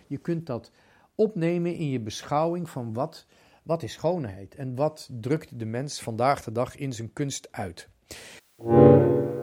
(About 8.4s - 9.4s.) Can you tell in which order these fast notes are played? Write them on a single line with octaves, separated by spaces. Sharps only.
A#2 G2 C#3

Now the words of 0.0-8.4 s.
Je kunt dat opnemen in je beschouwing van wat, wat is schoonheid en wat drukt de mens vandaag de dag in zijn kunst uit.